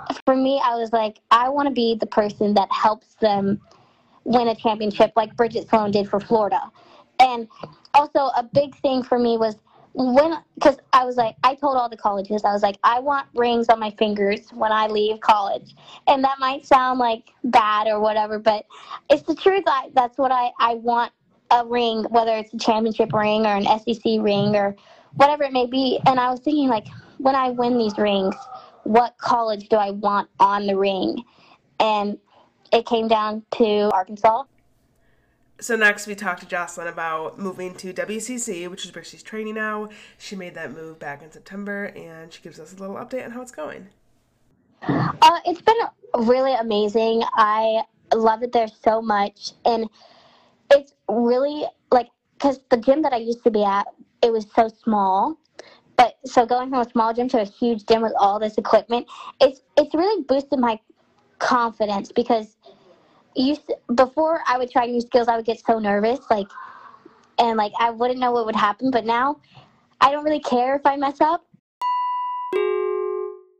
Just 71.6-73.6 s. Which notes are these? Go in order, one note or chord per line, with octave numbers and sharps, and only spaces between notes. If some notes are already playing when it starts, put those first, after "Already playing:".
B5
F#4 G#4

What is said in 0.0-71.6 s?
for me, I was like, I want to be the person that helps them win a championship, like Bridget Sloan did for Florida. And also, a big thing for me was when because I was like I told all the colleges I was like I want rings on my fingers when I leave college, and that might sound like bad or whatever, but it's the truth. I, that's what I I want a ring, whether it's a championship ring or an SEC ring or whatever it may be. And I was thinking like when I win these rings, what college do I want on the ring? And it came down to Arkansas so next we talked to Jocelyn about moving to WCC, which is where she's training now. She made that move back in September, and she gives us a little update on how it's going. Uh, it's been really amazing. I love it there so much, and it's really like because the gym that I used to be at, it was so small. But so going from a small gym to a huge gym with all this equipment, it's it's really boosted my confidence because used before I would try new skills, I would get so nervous, like, and like I wouldn't know what would happen. But now, I don't really care if I mess up.